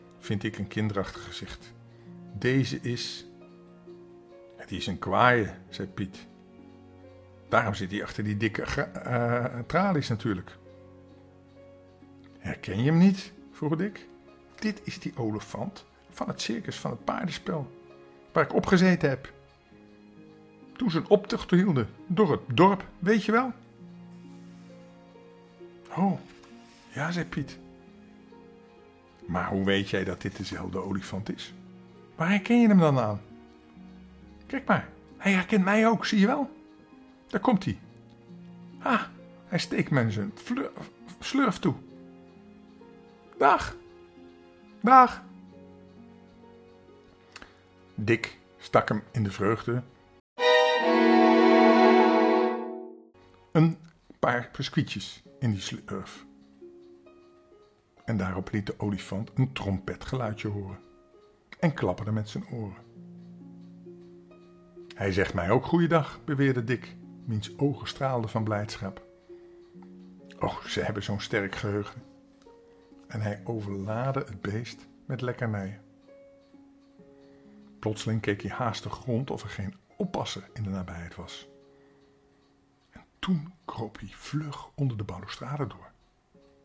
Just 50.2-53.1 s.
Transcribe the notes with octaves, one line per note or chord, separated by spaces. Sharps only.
B4 D#5 G5 A#5 A#6
A3 A#3 E4 F#4 A4 B4